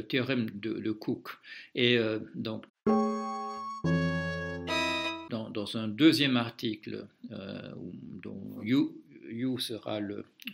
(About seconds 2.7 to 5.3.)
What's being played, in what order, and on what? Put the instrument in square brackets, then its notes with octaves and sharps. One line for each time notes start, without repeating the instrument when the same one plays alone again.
[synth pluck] A3 [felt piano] G#4 C#5 G5 [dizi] C#6
[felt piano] F2 [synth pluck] E3 [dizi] C#5
[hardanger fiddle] E4 D#6 [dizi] D#5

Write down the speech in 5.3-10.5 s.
dans, dans, un deuxième article dont You Yu sera le,